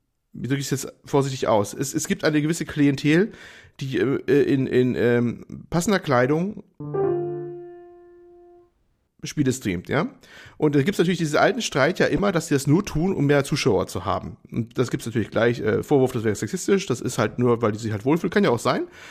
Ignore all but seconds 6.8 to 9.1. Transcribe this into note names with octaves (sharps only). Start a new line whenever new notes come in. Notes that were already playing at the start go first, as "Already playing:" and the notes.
Already playing: D3
G4
F4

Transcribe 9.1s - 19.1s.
Spiele streamt, ja. Und da gibt's natürlich diesen alten Streit ja immer, dass sie das nur tun, um mehr Zuschauer zu haben. Und das gibt's natürlich gleich äh, Vorwurf, das wäre sexistisch. Das ist halt nur, weil die sich halt wohlfühlen, kann ja auch sein.